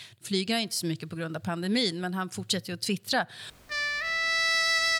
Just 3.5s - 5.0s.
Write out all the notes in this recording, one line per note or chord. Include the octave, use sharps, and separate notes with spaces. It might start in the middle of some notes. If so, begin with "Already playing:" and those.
D5
E5